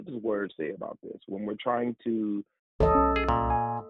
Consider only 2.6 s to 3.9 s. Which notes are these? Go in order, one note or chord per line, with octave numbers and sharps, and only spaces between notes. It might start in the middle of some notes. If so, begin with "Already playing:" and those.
G#1 C#2 E3 A4 C#5 D#5 A5
B1 C#4
G#4
C2 A#2
G#5